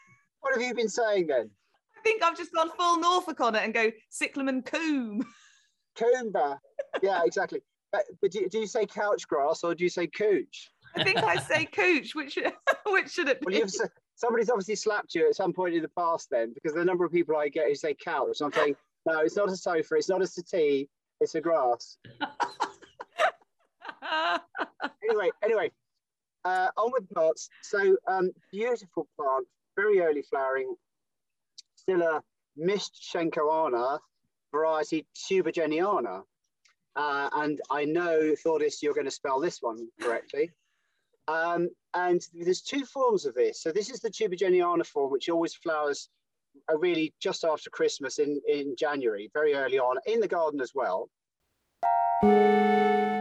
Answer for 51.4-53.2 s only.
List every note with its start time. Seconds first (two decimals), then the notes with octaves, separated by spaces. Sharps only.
51.83 F5 G5 A#5
52.23 G#3 G#4 A4 F#5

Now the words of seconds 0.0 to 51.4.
What have you been saying then? I think I've just gone full Norfolk on it and go cyclamen coum. Coomba. Yeah, exactly. But, but do, do, you say couch grass or do you say cooch? I think I say cooch. Which which should it be? Well, you've, somebody's obviously slapped you at some point in the past then, because the number of people I get who say couch, I'm saying, no, it's not a sofa, it's not a settee, it's a grass. anyway, anyway, uh, on with plants. So um, beautiful plant, very early flowering, still a Mischtschenkoana variety Tubergeniana. Uh, and I know, Thordis, you're going to spell this one correctly. Um, and there's two forms of this. So this is the Tubergeniana form, which always flowers uh, really just after Christmas in, in January, very early on, in the garden as well.